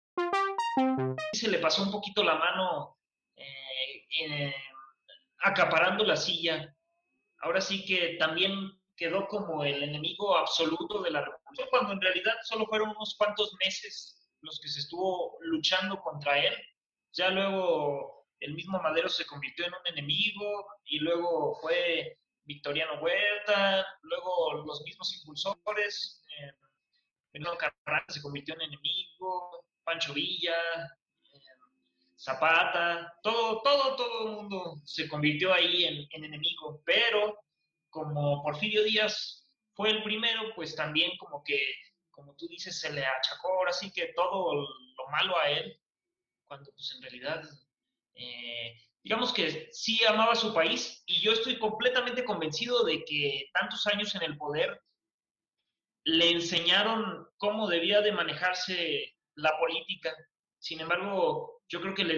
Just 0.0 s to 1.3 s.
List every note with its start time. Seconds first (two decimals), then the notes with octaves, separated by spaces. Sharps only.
0.17 F4
0.33 G4
0.58 A#5
0.77 C4
0.98 C3
1.18 D#5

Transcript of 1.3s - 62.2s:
se le pasó un poquito la mano eh, acaparando la silla, ahora sí que también quedó como el enemigo absoluto de la revolución, cuando en realidad solo fueron unos cuantos meses los que se estuvo luchando contra él, ya luego el mismo Madero se convirtió en un enemigo y luego fue Victoriano Huerta, luego los mismos impulsores, eh, Carranza se convirtió en enemigo, Pancho Villa, eh, Zapata, todo, todo, todo el mundo se convirtió ahí en, en, enemigo, pero como Porfirio Díaz fue el primero, pues también como que, como tú dices, se le achacó ahora sí que todo lo malo a él, cuando pues en realidad eh, digamos que sí amaba su país y yo estoy completamente convencido de que tantos años en el poder le enseñaron cómo debía de manejarse la política. Sin embargo, yo creo que le